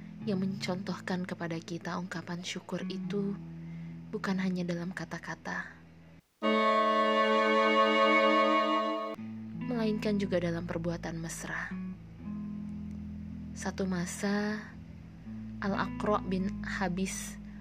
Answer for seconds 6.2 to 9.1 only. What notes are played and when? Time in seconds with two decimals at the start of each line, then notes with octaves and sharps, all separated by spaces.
6.43 A3 D#4 C#5